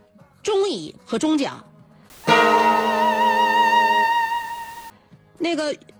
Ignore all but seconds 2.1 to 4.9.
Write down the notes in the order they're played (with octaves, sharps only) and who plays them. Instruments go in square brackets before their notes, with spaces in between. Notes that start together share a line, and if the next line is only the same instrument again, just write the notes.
[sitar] G#2 A3 A#4 [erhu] A#5